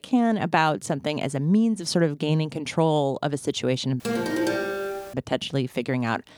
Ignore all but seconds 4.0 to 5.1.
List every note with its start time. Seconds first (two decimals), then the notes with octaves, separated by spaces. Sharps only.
4.05 A#3
4.15 F3
4.26 D#4
4.36 F3
4.47 G3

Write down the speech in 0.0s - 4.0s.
can about something as a means of sort of gaining control of a situation and